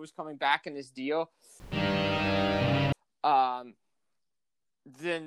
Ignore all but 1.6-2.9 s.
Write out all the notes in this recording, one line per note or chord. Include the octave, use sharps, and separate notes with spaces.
G2 D#3
G2
C3
C#3